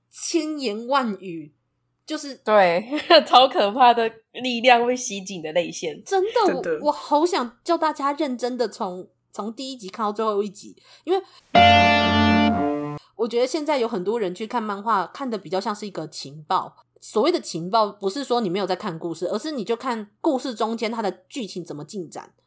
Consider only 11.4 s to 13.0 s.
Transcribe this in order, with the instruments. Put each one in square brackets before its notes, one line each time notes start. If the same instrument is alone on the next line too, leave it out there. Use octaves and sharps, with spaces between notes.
[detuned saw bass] F#2 [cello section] A3 [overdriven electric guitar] D4 [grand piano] F5
[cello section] D3